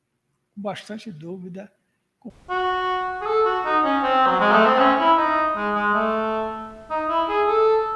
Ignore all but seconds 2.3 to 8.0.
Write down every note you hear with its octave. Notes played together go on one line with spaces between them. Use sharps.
F#4
G#4
A4
F#4
D#4
C#4
C4
F#3
G#3
A3
C4
C#4
E4
D#4
G#3
G#3
A3
D#4
E4
G#4
A4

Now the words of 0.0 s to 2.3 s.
com bastante dúvida com